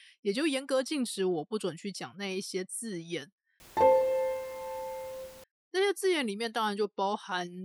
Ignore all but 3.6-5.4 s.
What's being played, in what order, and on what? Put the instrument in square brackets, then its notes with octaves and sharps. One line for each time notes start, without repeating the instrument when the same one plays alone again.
[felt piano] C5 A5